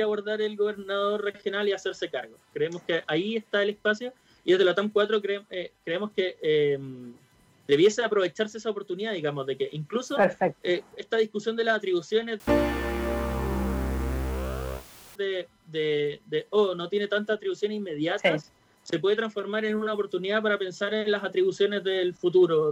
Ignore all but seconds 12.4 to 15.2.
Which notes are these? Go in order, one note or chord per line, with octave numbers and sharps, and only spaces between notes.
C2 A#2 D4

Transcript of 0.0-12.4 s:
abordar el gobernador regional y hacerse cargo. Creemos que ahí está el espacio y desde la TAM 4 eh, creemos que eh, debiese aprovecharse esa oportunidad, digamos, de que incluso esta discusión de las atribuciones